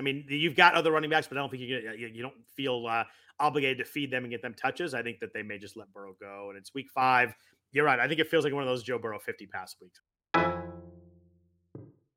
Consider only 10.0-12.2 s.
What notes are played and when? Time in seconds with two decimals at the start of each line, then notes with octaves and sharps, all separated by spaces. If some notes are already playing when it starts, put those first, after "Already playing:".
10.34 F2 E3 E4 G#5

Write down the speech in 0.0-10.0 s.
I mean, you've got other running backs, but I don't think you you, don't feel uh, obligated to feed them and get them touches. I think that they may just let Burrow go. And it's week five. You're right. I think it feels like one of those Joe Burrow 50 pass weeks.